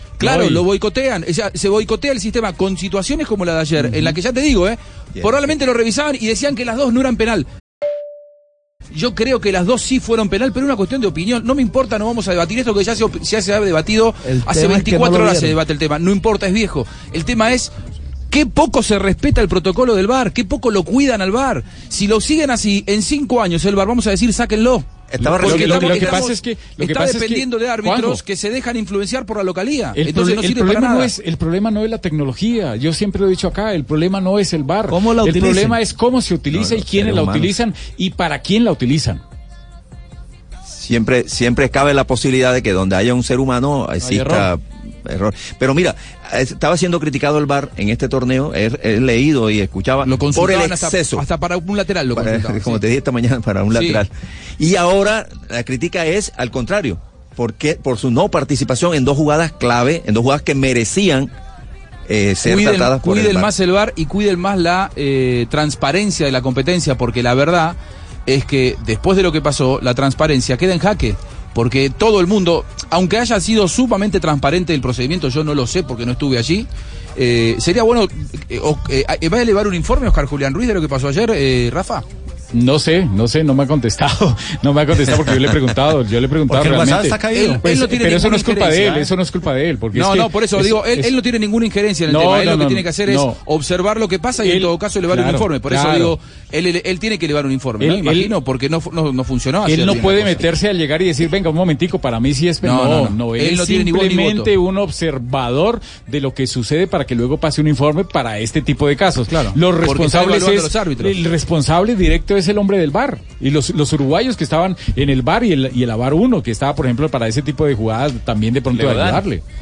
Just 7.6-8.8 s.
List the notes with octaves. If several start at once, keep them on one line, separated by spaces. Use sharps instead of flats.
D5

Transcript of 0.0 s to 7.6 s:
Claro, lo boicotean. O sea, se boicotea el sistema con situaciones como la de ayer, en la que ya te digo, ¿eh? Probablemente lo revisaban y decían que las dos no eran penal.